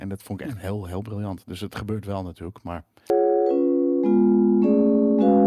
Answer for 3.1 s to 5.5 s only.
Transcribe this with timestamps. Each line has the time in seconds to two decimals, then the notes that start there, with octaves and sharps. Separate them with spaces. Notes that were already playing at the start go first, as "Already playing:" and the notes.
Already playing: F4 G#4 C#5 F#5
3.46 C#4 F4 B4
4.04 G#3 B3 F4
4.62 A3 C#4 G#4 D5
5.19 G#3 C#4 F#4 B4 F5